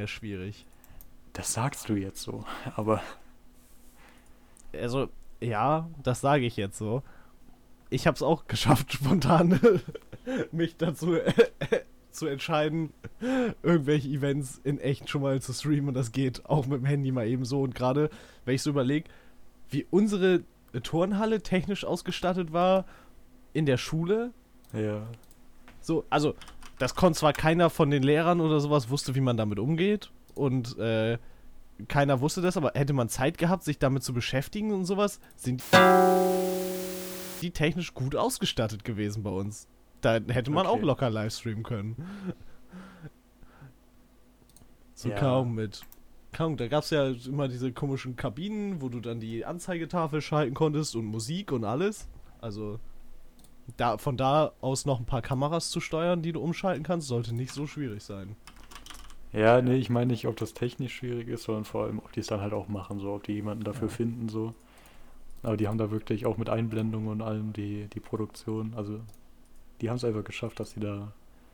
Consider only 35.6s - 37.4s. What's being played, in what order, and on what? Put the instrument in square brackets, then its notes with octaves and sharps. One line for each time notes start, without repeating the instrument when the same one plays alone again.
[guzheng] F#3 E4 G4 F5